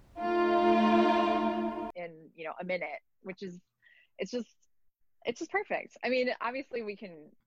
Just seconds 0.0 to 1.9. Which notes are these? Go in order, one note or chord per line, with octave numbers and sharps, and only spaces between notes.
A3 D#4 F4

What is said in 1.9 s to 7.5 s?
in you know a minute, which is it's just it's just perfect. I mean, obviously we can